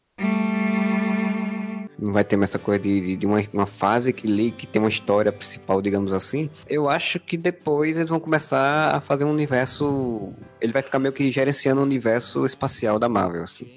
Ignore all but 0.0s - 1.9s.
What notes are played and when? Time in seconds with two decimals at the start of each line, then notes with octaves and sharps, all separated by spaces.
0.19 G3 A3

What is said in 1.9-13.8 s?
Não vai ter mais essa coisa de, de uma, uma fase que, li, que tem uma história principal, digamos assim. Eu acho que depois eles vão começar a fazer um universo. Ele vai ficar meio que gerenciando o universo espacial da Marvel, assim.